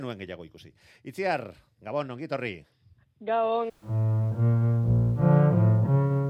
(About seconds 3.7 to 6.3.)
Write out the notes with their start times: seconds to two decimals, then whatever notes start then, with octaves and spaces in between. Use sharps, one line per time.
3.85 A2
4.35 A#2
4.85 A#1
5.19 D3 F3
5.55 A2
5.87 C#3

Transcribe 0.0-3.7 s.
nuen gehiago ikusi. Itziar, gabon, ongitorri. Gabon,